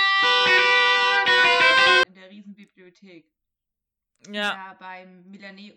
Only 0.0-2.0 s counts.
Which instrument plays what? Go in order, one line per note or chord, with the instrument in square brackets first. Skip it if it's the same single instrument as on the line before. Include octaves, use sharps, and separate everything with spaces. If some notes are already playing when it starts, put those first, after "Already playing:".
Already playing: [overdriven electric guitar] G4
[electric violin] B4
[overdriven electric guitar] F#4
G4
[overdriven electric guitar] F#4 [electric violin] B4
[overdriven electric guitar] F4
[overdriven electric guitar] E4 [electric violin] C5
[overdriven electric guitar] G4
F#4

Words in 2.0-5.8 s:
in der Riesenbibliothek. Ja. Ja, beim Milaneo.